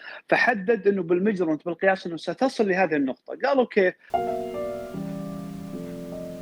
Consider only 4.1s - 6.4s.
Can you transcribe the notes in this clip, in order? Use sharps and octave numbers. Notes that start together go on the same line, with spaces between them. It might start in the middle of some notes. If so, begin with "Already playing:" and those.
B2 F#3 A#3 F5
E5
D5
C#3 E3 G3
C3 F3 A3
D#5